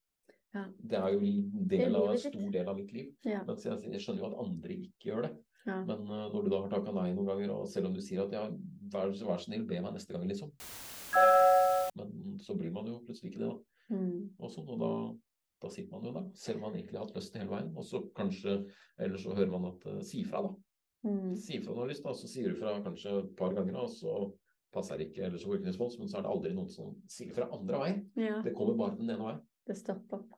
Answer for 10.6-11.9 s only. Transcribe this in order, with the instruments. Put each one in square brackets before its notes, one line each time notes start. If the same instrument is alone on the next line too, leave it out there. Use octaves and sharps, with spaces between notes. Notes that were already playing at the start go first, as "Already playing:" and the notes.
[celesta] C#5 F#5 E6 G#6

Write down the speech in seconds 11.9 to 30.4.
Men så blir man jo plutselig ikke det, da. Mm. Og sånn, og da, da sitter man jo der, selv om man egentlig har hatt lyst til hele veien. Og så kanskje, eller så hører man at uh, si fra, da. Mm. Si fra når du har lyst, da. Så sier du fra kanskje et par ganger, da, og så passer det ikke, eller så får du ikke respons. Men så er det aldri noen som sier fra andre veien. Ja, Det kommer bare den ene veien. Det stopper. opp.